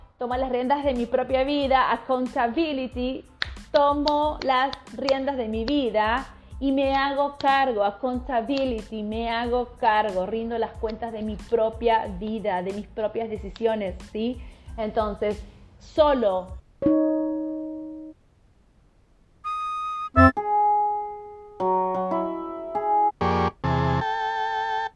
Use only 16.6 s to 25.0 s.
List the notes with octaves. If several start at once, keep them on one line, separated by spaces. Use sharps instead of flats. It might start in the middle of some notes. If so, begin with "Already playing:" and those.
D#4 C#5
D#6
F2 C4 E5 A6
G#4
F#3
F#3
E4
G#4
F2 A#3 G4 G#4 D5 C#6
E2 C3 G#4 A5
A4 G5 A5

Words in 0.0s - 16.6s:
tomo las riendas de mi propia vida, accountability, tomo las riendas de mi vida y me hago cargo, accountability, me hago cargo, rindo las cuentas de mi propia vida, de mis propias decisiones, ¿sí? Entonces, solo